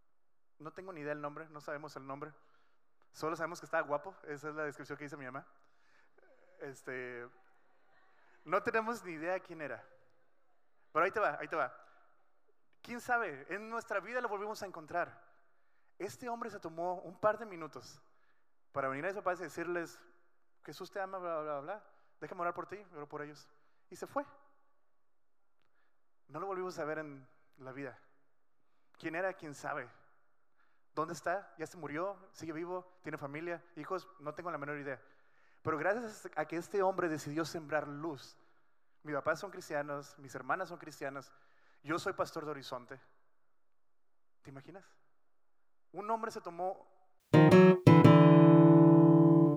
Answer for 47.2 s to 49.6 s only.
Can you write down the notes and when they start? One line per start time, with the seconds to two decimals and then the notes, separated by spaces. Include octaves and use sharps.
47.34 D#3 F3
47.51 E3 F#3
47.87 D3 E3
48.04 D3 E3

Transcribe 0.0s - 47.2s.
no tengo ni idea del nombre, no sabemos el nombre, solo sabemos que estaba guapo, esa es la descripción que hizo mi mamá. Este, no tenemos ni idea quién era. Pero ahí te va, ahí te va. ¿Quién sabe? En nuestra vida lo volvimos a encontrar. Este hombre se tomó un par de minutos para venir a esos papás y decirles, Jesús te ama, bla, bla, bla, déjame orar por ti, oro por ellos. Y se fue. No lo volvimos a ver en la vida. ¿Quién era? ¿Quién sabe? ¿Dónde está? ¿Ya se murió? ¿Sigue vivo? ¿Tiene familia? ¿Hijos? No tengo la menor idea. Pero gracias a que este hombre decidió sembrar luz, mis papás son cristianos, mis hermanas son cristianas, yo soy pastor de Horizonte. ¿Te imaginas? Un hombre se tomó